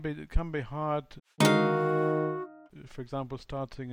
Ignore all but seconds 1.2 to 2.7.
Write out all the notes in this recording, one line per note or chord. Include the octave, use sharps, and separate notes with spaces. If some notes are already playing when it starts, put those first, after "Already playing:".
D3 D#3 G#3 D#4 F#4 F5